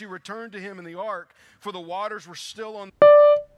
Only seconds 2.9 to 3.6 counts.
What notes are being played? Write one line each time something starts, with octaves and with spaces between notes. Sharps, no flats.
D5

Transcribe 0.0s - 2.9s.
returned to him in the ark, for the waters were still on